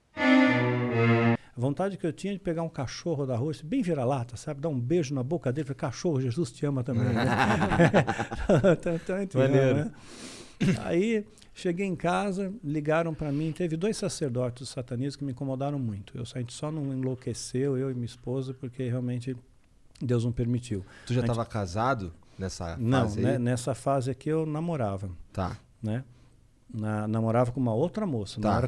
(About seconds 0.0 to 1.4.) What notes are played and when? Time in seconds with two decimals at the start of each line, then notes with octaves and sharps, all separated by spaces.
0.17 C4 D4 D#4
0.50 B2
0.90 A#2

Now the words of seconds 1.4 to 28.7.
A vontade que eu tinha de pegar um cachorro da rua, bem vira-lata, sabe? Dar um beijo na boca dele, falar, cachorro, Jesus te ama também. né? Então, né? Aí cheguei em casa, ligaram para mim, teve dois sacerdotes do satanismo que me incomodaram muito. Eu a gente só não enlouqueceu, eu e minha esposa, porque realmente Deus não permitiu. Tu já A gente- estava casado nessa não, fase né, aí? nessa fase aqui eu namorava, Tá. né? Na- namorava com uma outra moça, Tá.